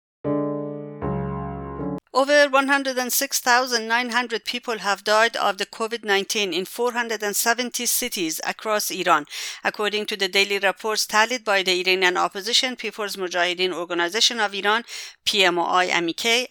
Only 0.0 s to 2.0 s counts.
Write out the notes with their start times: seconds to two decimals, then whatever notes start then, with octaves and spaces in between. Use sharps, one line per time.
0.24 D3 G#3 D4
1.02 C#2 C#3 F#3
1.79 D3 F#3 C#4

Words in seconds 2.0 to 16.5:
Over 106,900 people have died of the COVID-19 in 470 cities across Iran, according to the daily reports tallied by the Iranian opposition People's Mujahideen Organization of Iran, PMOI-MEK,